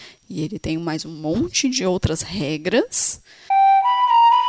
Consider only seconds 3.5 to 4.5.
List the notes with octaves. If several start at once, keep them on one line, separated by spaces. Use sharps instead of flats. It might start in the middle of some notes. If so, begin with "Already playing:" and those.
Already playing: G5
B5
B5
A#5
B5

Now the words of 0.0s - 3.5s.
E ele tem mais um monte de outras regras